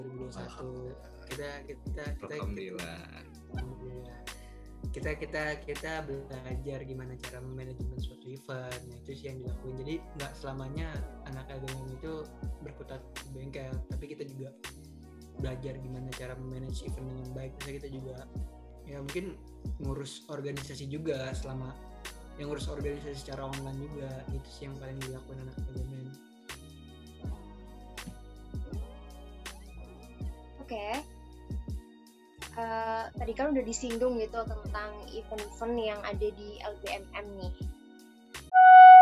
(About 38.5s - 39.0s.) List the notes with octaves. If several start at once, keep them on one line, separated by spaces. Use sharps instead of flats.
F#5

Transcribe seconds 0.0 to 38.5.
2021 kita kita kita Alhamdulillah. Kita kita kita belajar gimana cara manajemen suatu event. Nah itu sih yang dilakuin. Jadi nggak selamanya anak agama itu berkutat di bengkel tapi kita juga belajar gimana cara memanage event dengan baik. Misalnya kita juga ya mungkin ngurus organisasi juga selama yang ngurus organisasi secara online juga itu sih yang paling dilakukan anak agama Oke, okay uh, tadi kan udah disinggung gitu tentang event-event yang ada di LBMM nih.